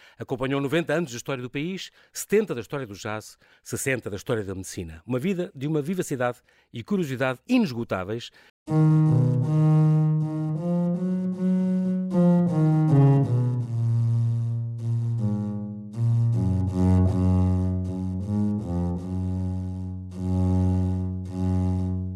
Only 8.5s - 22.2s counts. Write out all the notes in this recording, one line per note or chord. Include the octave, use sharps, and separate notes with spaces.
D#3
B2
D#3
D#3
F3
F#3
F#3
F3
D#3
C#3
B2
A#2
A#2
G#2
A#2
F#2
F#2
F#2
F#2
G#2
F2
F#2
F#2
F#2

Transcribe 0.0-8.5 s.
acompanhou 90 anos da história do país, 70 da história do jazz, 60 da história da medicina. Uma vida de uma vivacidade e curiosidade inesgotáveis,